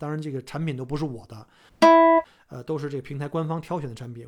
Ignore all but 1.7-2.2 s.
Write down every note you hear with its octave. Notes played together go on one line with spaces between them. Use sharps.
E4